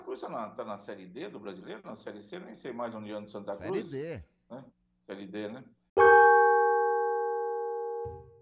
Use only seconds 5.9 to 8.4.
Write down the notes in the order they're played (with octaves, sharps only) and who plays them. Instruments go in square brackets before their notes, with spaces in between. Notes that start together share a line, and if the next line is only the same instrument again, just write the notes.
[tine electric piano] G4 A#4 G#5 C#6 G6